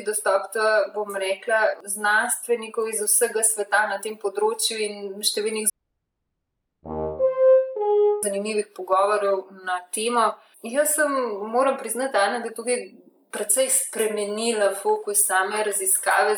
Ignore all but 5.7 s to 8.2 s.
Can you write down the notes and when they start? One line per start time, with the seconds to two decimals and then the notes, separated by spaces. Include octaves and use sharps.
6.84 D#2
7.19 C5
7.76 G#4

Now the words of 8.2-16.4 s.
zanimivih pogovorov na temo. Jaz sem, moram priznati, Ana, da je tukaj precej spremenila fokus same raziskave.